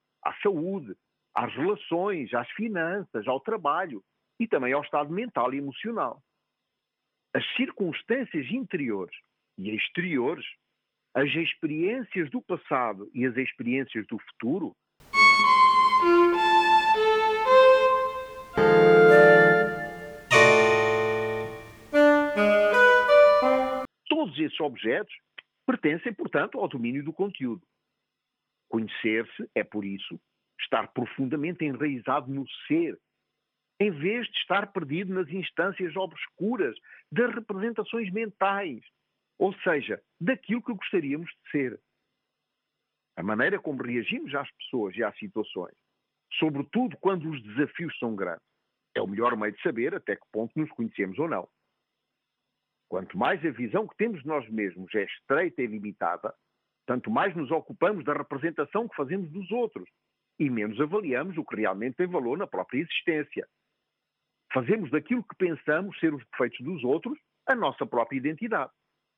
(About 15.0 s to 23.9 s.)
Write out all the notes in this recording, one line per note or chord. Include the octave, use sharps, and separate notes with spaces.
C#6
C6
F4
A5
A4
C5
D#3 F3 G#3 A4 F5
D5
A2 F4 F#4 D5 D#5 A#5
D4
G#3
B4
D5
C4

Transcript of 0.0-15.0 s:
à saúde, às relações, às finanças, ao trabalho e também ao estado mental e emocional. As circunstâncias interiores e exteriores, as experiências do passado e as experiências do futuro,